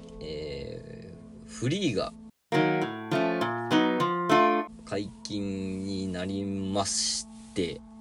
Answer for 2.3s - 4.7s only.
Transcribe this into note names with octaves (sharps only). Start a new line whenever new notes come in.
D#3 F#3 A#3
A2
F3 A3 C#4
A#2
F#3 B3 D#4
F3
A3 D4 F4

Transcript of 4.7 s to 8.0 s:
解禁になりまして、